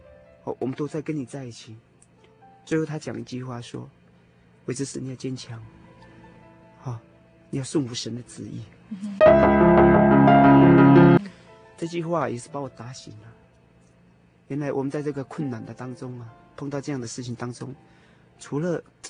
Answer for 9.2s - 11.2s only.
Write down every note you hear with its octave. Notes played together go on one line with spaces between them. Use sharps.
D#5
C#2 E5
C#2
F3
C#2
C#2
C#3
C#3 F5
C#3
F3
C#3
F3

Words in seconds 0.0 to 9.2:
哦，我们都在跟你在一起。”最后他讲一句话说：“为这事你要坚强，要顺服神的旨意。”